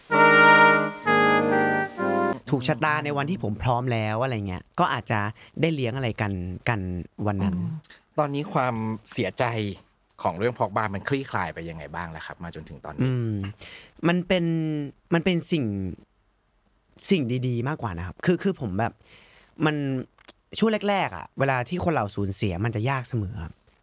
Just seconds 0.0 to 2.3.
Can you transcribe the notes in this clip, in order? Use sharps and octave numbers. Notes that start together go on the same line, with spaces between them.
D#3 G#3 D4 A#4
G#2 D#3 A#3 D4 G#4
G4
G#2 G3 C4 F4